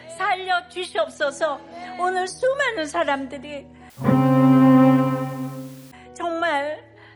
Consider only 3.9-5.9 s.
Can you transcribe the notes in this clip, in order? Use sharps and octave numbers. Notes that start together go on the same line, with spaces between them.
C#3 C4